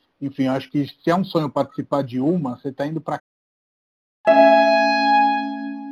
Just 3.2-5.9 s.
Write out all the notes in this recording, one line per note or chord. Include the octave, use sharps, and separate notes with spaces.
A3 C#4 E5 G#5